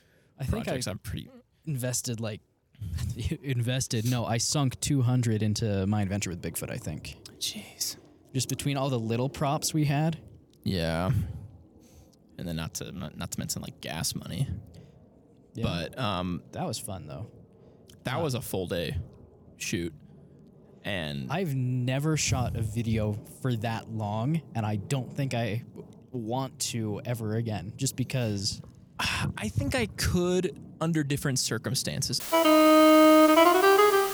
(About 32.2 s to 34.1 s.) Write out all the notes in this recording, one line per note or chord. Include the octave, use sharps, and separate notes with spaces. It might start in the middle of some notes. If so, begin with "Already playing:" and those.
E4
D#4
D#4
E4
F4
F#4
G4
G#4
G4